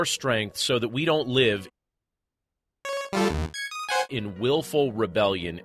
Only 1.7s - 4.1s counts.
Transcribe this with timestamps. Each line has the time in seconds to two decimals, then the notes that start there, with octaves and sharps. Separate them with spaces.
2.85 C#5
3.13 G3 F4 A4
3.29 D#2
3.54 G#6 C#7
3.71 D#6
3.89 C5 F#5 G#5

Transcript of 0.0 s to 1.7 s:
strength so that we don't live